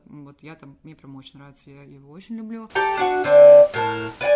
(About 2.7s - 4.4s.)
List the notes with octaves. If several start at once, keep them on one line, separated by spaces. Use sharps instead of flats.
G4 A4 A#5
D4 F#4 F#5
D3 C4 D4
A2 A#4 A5
B4 D5 F#5 G#5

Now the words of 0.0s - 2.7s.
вот я там, мне прям очень нравится, я его очень люблю.